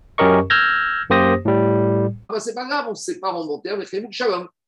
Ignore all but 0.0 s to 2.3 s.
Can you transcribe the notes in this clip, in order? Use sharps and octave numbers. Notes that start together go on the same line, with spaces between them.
F#2 C#4 G4 A#4 D#5 C#6
E6 F6 G6 G#6 A#6
F#2 A#3 G4 C5 D#6 A#6
A2 G3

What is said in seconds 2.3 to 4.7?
Bah, c'est pas grave, on se sépare en bon terme. Et Shalom.